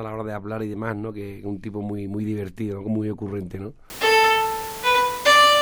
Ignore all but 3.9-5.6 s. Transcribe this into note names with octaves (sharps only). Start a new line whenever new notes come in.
A4
B4
D5